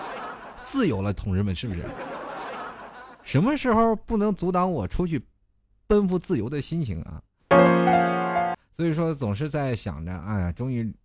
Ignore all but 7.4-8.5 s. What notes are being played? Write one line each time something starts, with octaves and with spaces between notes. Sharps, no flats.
F3 A#3 C#4 C#5
C5
C#5
F#5
F5
F5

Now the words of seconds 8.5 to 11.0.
所以说总是在想着，哎呀，终于。